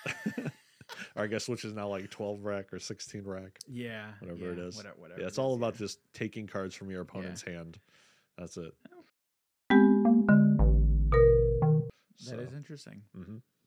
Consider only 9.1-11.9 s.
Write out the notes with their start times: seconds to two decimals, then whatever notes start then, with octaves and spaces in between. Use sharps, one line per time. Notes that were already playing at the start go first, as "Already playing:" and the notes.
9.70 G#3 B3 C4 G4
10.05 A#3
10.29 D3 G#3
10.59 A1
11.12 B2 A#4
11.62 D#3